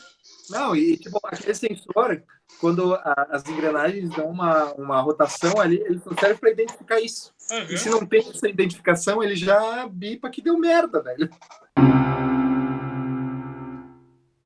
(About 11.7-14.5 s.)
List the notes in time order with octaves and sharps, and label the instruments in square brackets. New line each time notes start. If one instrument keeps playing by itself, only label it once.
[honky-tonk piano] C#2 C3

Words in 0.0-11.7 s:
Não, e tipo, aquele sensor, quando a- as engrenagens dão uma, uma rotação ali, ele só serve para identificar isso. Aham. E se não tem essa identificação, ele já bipa que deu merda, velho.